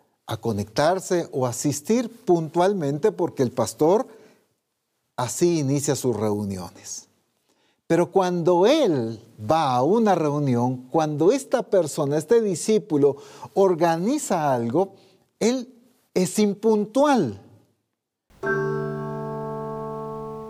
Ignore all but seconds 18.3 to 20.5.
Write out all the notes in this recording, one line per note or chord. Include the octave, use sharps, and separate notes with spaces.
D3 A3 G4 G6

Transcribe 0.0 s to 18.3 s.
a conectarse o asistir puntualmente porque el pastor así inicia sus reuniones. Pero cuando él va a una reunión, cuando esta persona, este discípulo, organiza algo, él es impuntual.